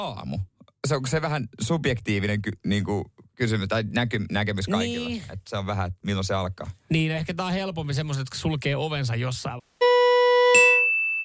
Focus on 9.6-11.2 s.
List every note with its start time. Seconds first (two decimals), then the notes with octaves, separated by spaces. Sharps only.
9.82 B4
10.55 E7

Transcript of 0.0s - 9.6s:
aamu. Se on se vähän subjektiivinen niin kuin kysymys tai näky, näkemys kaikilla. Niin. Että se on vähän, että milloin se alkaa. Niin, ehkä tämä on helpompi semmoiset, jotka sulkee ovensa jossain